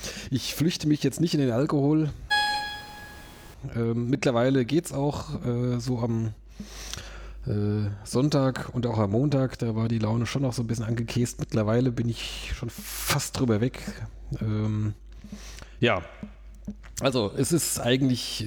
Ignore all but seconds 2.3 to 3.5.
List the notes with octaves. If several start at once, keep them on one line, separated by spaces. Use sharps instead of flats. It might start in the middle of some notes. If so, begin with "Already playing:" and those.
Already playing: G#5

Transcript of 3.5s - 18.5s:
Ähm, mittlerweile geht's auch äh, so am Sonntag und auch am Montag, da war die Laune schon noch so ein bisschen angekäst. Mittlerweile bin ich schon fast drüber weg. Ähm, ja, also es ist eigentlich